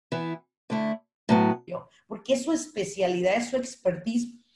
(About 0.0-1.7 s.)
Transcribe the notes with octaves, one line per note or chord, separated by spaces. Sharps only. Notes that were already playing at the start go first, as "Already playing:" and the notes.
E3 B3 E4
D3 A3 E4
A2 F#3 B3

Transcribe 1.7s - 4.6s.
yo, porque es su especialidad, es su expertise.